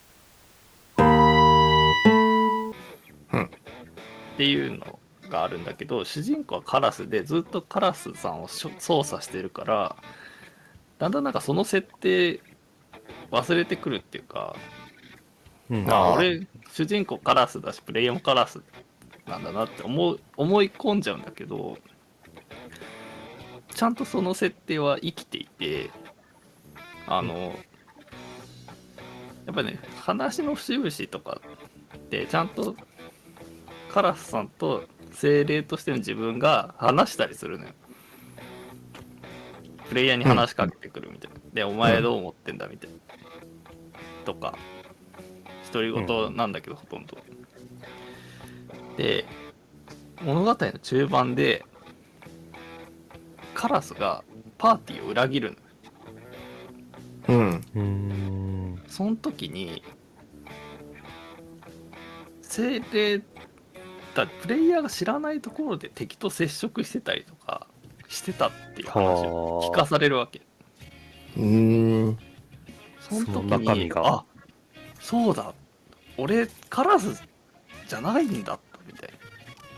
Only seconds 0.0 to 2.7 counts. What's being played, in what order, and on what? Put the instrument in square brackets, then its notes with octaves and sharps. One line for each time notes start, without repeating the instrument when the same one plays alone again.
[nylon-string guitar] D#2 [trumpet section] B5
[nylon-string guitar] A3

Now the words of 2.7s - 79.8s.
うんっていうのがあるんだけど主人公はカラスでずっとカラスさんを操作してるからだんだんなんかその設定忘れてくるっていうかう俺主人公カラスだしプレイヤーもカラスなんだなって思う思い込んじゃうんだけどちゃんとその設定は生きていてあのやっぱね話の節々とかってちゃんとカラスさんと精霊としての自分が話したりするのよ。プレイヤーに話しかけてくるみたいな、でお前どう思ってんだみたいな。とか独り言なんだけど、ほとんど。で、物語の中盤で、カラスがパーティーを裏切るの。うん。うーん。その時に、精霊だプレイヤーが知らないところで敵と接触してたりとかしてたっていう話を聞かされるわけ。うーん。その時に、があそうだ、俺、カラスじゃないんだみたい